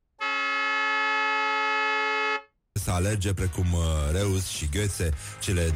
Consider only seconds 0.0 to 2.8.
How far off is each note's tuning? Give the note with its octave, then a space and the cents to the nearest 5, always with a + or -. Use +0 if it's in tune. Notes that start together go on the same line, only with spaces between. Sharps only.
C#4 +0 A4 -40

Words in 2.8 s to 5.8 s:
Să alerge precum uh, Reus și Goethe Cele